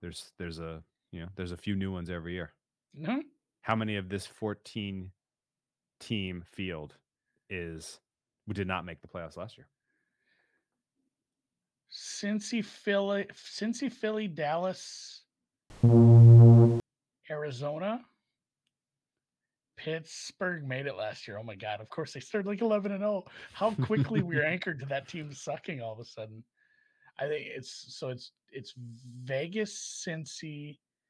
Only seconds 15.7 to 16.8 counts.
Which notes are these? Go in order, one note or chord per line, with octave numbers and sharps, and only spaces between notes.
A#2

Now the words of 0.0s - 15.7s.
There's there's a you know there's a few new ones every year. Mhm. How many of this 14 team field is we did not make the playoffs last year? Cincy, Philly, Cincy, Philly, Dallas,